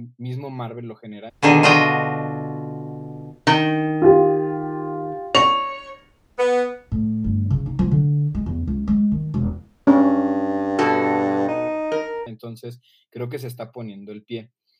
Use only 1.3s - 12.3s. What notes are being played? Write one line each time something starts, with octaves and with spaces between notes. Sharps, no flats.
B2 D3 D#3 G#4
D3 F4 F#4 D#5 G5
D#3
F4 G4
C#5 F7
B3
A2
G1
C#3
D#4
F3
D3
G#3
E2
C#2
G#3
D#3
E1
G2 C#4
B2 F#4 A4
D#4
A#4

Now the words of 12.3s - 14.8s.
Entonces, creo que se está poniendo el pie.